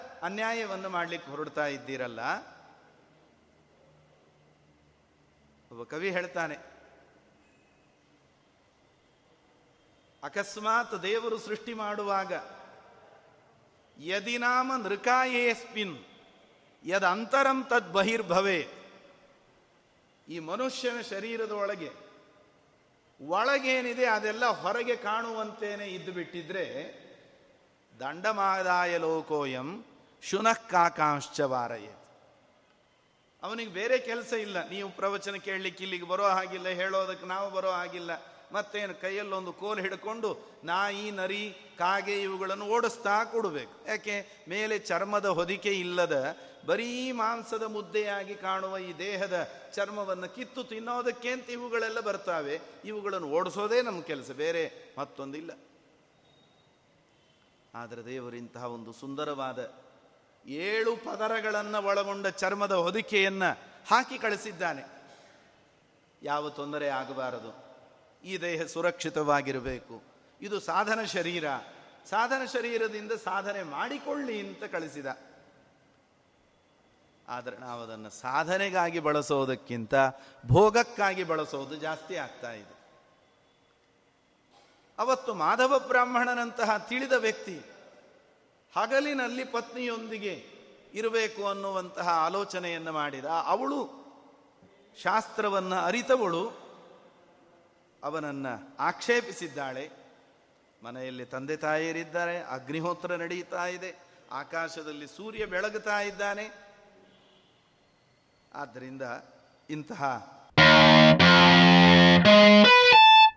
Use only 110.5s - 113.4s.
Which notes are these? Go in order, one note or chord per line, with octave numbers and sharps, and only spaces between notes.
D#2
F2
G#3
B4
A5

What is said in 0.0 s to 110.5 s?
ಅನ್ಯಾಯವನ್ನು ಮಾಡಲಿಕ್ಕೆ ಹೊರಡ್ತಾ ಇದ್ದೀರಲ್ಲ? ಒಬ್ಬ ಕವಿ ಹೇಳ್ತಾನೆ, ಅಕಸ್ಮಾತ್ ದೇವರು ಸೃಷ್ಟಿ ಮಾಡುವಾಗ ಯದಿನಾಮ ನೃಕಾಯೇಸ್ಮಿನ್ ಯದ ಅಂತರಂ ತದ್ ಬಹಿರ್ಭವೇ ಈ ಮನುಷ್ಯನ ಶರೀರದ ಒಳಗೆ ಒಳಗೇನಿದೆ ಅದೆಲ್ಲ ಹೊರಗೆ ಕಾಣುವಂತೇನೆ ಇದ್ದು ಬಿಟ್ಟಿದ್ರೆ ದಂಡಮಾದಾಯ ಲೋಕೋಯಂ ಶುನಃ ಕಾಕಾಂಶ್ಚ ವಾರಯೇತ್. ಅವನಿಗೆ ಬೇರೆ ಕೆಲಸ ಇಲ್ಲ. ನೀವು ಪ್ರವಚನ ಕೇಳಲಿಕ್ಕೆ ಇಲ್ಲಿಗೆ ಬರೋ ಹಾಗಿಲ್ಲ, ಹೇಳೋದಕ್ಕೆ ನಾವು ಬರೋ ಹಾಗಿಲ್ಲ. ಮತ್ತೇನು ಕೈಯಲ್ಲೊಂದು ಕೋಲು ಹಿಡ್ಕೊಂಡು ನಾಯಿ, ನರಿ, ಕಾಗೆ ಇವುಗಳನ್ನು ಓಡಿಸ್ತಾ ಕೊಡಬೇಕು. ಯಾಕೆ? ಮೇಲೆ ಚರ್ಮದ ಹೊದಿಕೆ ಇಲ್ಲದ ಬರೀ ಮಾಂಸದ ಮುದ್ದೆಯಾಗಿ ಕಾಣುವ ಈ ದೇಹದ ಚರ್ಮವನ್ನು ಕಿತ್ತು ತಿನ್ನೋದಕ್ಕೆ ಅಂತ ಇವುಗಳೆಲ್ಲ ಬರ್ತಾವೆ. ಇವುಗಳನ್ನು ಓಡಿಸೋದೇ ನಮ್ಮ ಕೆಲಸ, ಬೇರೆ ಮತ್ತೊಂದಿಲ್ಲ. ಆದರೆ ದೇವರು ಇಂತಹ ಒಂದು ಸುಂದರವಾದ ಏಳು ಪದರಗಳನ್ನು ಒಳಗೊಂಡ ಚರ್ಮದ ಹೊದಿಕೆಯನ್ನು ಹಾಕಿ ಕಳಿಸಿದ್ದಾನೆ. ಯಾವ ತೊಂದರೆ ಆಗಬಾರದು. ಈ ದೇಹ ಸುರಕ್ಷಿತವಾಗಿರಬೇಕು. ಇದು ಸಾಧನ ಶರೀರ. ಸಾಧನ ಶರೀರದಿಂದ ಸಾಧನೆ ಮಾಡಿಕೊಳ್ಳಿ ಅಂತ ಕಳಿಸಿದ. ಆದರೆ ನಾವು ಅದನ್ನು ಸಾಧನೆಗಾಗಿ ಬಳಸೋದಕ್ಕಿಂತ ಭೋಗಕ್ಕಾಗಿ ಬಳಸೋದು ಜಾಸ್ತಿ ಆಗ್ತಾ ಇದೆ. ಅವತ್ತು ಮಾಧವ ಬ್ರಾಹ್ಮಣನಂತಹ ತಿಳಿದ ವ್ಯಕ್ತಿ ಹಗಲಿನಲ್ಲಿ ಪತ್ನಿಯೊಂದಿಗೆ ಇರಬೇಕು ಅನ್ನುವಂತಹ ಆಲೋಚನೆಯನ್ನು ಮಾಡಿದ, ಅವಳು ಶಾಸ್ತ್ರವನ್ನು ಅರಿತವಳು, ಅವನನ್ನು ಆಕ್ಷೇಪಿಸಿದ್ದಾಳೆ. ಮನೆಯಲ್ಲಿ ತಂದೆ ತಾಯಿಯರಿದ್ದಾರೆ, ಅಗ್ನಿಹೋತ್ರ ನಡೆಯುತ್ತಾ ಇದೆ, ಆಕಾಶದಲ್ಲಿ ಸೂರ್ಯ ಬೆಳಗುತ್ತಾ ಇದ್ದಾನೆ. ಆದ್ದರಿಂದ ಇಂತಹ